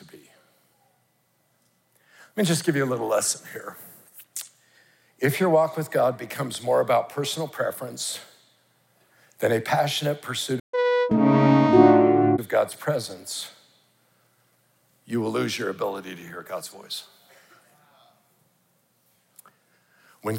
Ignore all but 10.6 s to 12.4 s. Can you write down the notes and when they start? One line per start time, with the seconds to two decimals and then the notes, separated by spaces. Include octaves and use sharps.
10.74 B4
11.11 C#3 A3 A#3 D#4
11.73 A2 D3 D4 F4 F#4